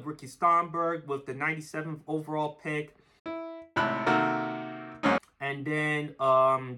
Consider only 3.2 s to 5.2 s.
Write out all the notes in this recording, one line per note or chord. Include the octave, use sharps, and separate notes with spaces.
E4
G#1 A2 C3 B5 F#6
C3 D#3 A#3 F#4 A4 A#4
G#2 F#3 A#3 C4 C#4 D#4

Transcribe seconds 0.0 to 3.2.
Ricky Stromberg with the 97th overall pick